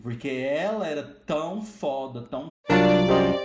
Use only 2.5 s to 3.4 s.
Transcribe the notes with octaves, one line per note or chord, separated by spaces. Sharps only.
C2 F#3 D4 F4 A#4 D5 A5
F#2 G4 C5 D#5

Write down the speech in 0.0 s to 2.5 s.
porque ela era tão foda, tão